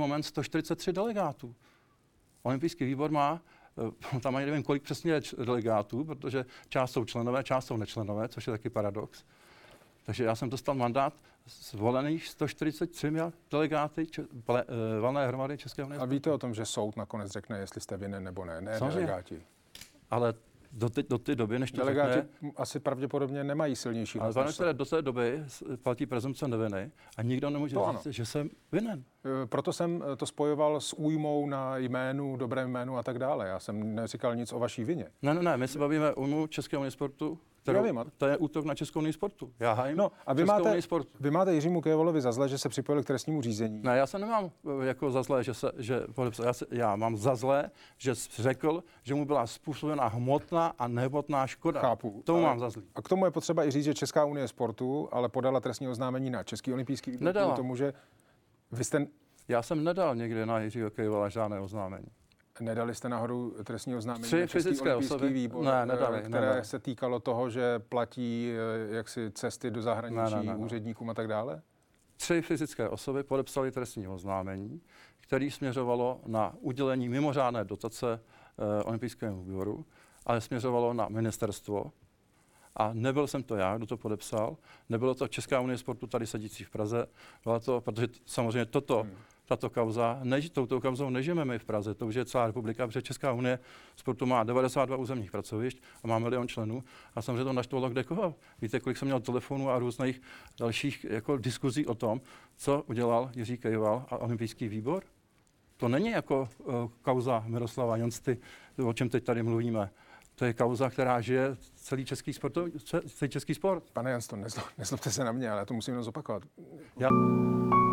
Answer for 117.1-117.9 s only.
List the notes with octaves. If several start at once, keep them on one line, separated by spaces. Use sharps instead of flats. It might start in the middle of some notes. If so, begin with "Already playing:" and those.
Already playing: B2 F#3 A3 D6
C#6